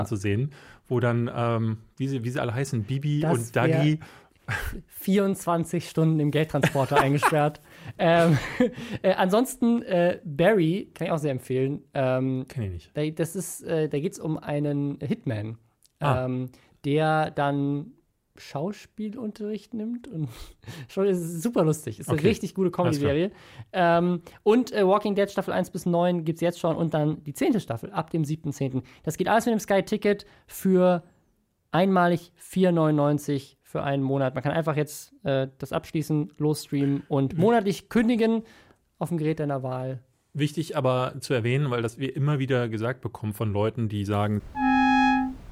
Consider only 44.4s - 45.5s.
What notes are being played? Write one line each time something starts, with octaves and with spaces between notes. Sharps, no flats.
C4 G#5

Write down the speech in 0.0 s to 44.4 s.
zu sehen, wo dann, ähm, wie, sie, wie sie alle heißen, Bibi Das und Dagi. 24 Stunden im Geldtransporter eingesperrt. Ähm, äh, ansonsten äh, Barry kann ich auch sehr empfehlen. Ähm, Kenn ich nicht. da, das ist, äh, da geht es um einen Hitman, Ah. ähm, der dann Schauspielunterricht nimmt und schon ist es super lustig. Ist eine Okay. richtig gute Comedy-Serie. Ähm, und äh, Walking Dead Staffel 1 bis 9 gibt es jetzt schon und dann die zehnte Staffel ab dem 7.10. Das geht alles mit dem Sky-Ticket für einmalig 4,99 für einen Monat. Man kann einfach jetzt äh, das abschließen, losstreamen und monatlich kündigen auf dem Gerät deiner Wahl. Wichtig aber zu erwähnen, weil das wir immer wieder gesagt bekommen von Leuten, die sagen